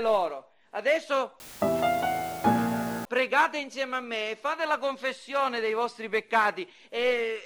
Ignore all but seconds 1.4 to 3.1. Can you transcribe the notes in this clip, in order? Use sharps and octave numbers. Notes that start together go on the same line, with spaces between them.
E2 C3 E3 E5
F5
F#5
C2 A#2 F3 G#5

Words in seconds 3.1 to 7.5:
pregate insieme a me e fate la confessione dei vostri peccati e,